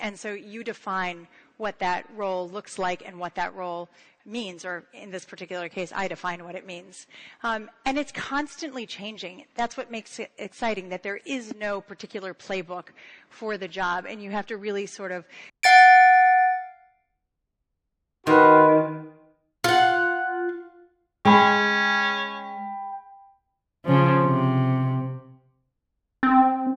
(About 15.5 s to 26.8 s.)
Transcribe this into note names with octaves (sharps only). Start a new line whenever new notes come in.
F5 F#5 A6 D7
D#3 F#4 B4 C6
F4 F#5
G#3 C#4 G5 B5
C#3 F3
C3
C4